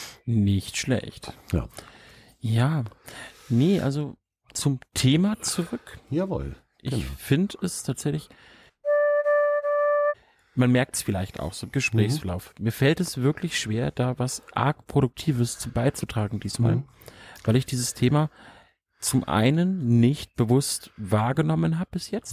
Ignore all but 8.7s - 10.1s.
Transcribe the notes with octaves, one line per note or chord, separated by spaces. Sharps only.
D5
D5
D5